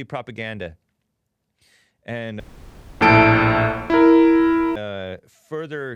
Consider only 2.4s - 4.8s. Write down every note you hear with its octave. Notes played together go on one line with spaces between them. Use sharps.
A#1 A2 A4 D7
E4 A#4